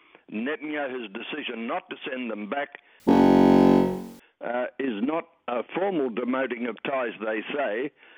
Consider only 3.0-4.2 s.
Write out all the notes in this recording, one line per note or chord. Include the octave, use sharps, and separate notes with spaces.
F#1